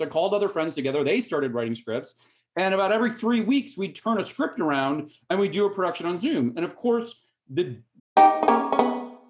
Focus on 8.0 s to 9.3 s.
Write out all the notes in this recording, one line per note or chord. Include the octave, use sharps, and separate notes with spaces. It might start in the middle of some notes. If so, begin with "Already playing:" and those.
D#4 G4
D#4
A#3 C#4
C#4
B3